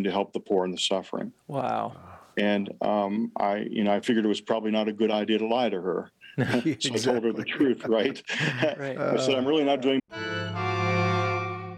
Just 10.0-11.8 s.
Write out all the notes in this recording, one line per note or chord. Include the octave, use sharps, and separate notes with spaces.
G#2 F3 E4 A4 F#6
F#4 C5 F5 A5 D6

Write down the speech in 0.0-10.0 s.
to help the poor and the suffering? Wow. And um, I, you know, I figured it was probably not a good idea to lie to her. So I told her the truth, right? right. I said, I'm really not doing